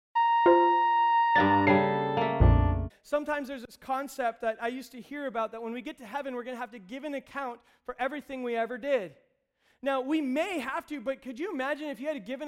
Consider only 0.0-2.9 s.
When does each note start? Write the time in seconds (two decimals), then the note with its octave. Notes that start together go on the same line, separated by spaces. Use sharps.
0.16 A#5
0.46 F4 C5
1.36 G2 A#3 D4 A6
1.67 C#3 G3 A4 C7
2.17 A3 A#3
2.40 A#1 F2 D4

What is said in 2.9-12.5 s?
Sometimes there's this concept that I used to hear about that when we get to heaven, we're going to have to give an account for everything we ever did. Now, we may have to, but could you imagine if you had to give an